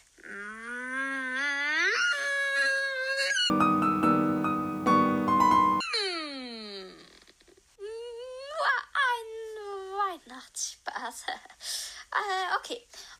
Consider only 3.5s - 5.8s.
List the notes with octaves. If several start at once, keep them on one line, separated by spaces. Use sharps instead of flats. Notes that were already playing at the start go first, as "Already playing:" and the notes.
Already playing: D#3 G3 B3 D6
D#6
E6
D#3 G3 B3 E6
D#6
D#3 G3 B3 C#6
C6
B5
C6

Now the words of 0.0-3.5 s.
Nur